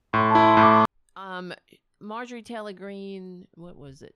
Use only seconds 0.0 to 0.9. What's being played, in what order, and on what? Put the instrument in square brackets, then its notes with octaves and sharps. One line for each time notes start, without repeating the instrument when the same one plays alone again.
[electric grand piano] A2 [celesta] C6
[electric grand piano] E4 [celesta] A5
[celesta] C6
[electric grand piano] A2
[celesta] D6